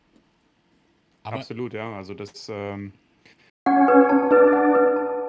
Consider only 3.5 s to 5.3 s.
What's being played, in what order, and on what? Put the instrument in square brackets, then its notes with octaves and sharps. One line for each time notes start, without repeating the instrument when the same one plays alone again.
[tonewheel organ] C#4 [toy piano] F#5
[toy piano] B4
A5
[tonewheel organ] D4 [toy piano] B4
[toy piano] F#5
B4
A5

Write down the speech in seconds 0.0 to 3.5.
Aber Absolut, ja. Also das, ähm,